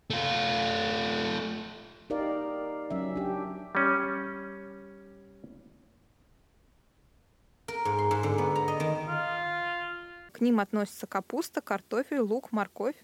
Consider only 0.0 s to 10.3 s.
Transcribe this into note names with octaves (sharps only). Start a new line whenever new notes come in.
A3 F4
D#4 G4 A#4 D5 F5
F#3 C#4 E5
D4 G4
G3 C#4
A#4
G#2
C6
G#2
D3
B3
A#5
D#5
D#3
F4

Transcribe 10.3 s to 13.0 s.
к ним относятся капуста, картофель, лук, морковь,